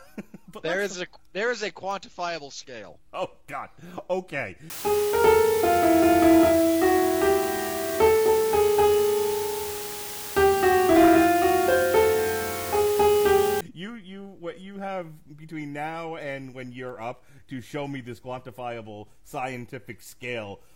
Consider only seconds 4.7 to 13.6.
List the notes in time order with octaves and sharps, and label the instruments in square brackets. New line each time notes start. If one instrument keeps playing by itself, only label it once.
[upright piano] G#4
A#4
A4
F4
E4
F4
E4
E4
F#4
G4
A4
A4
G#4
G#4
G4
F#4
E4
F4
E4
F4
F#4
C5
A4
G#4
G#4
G4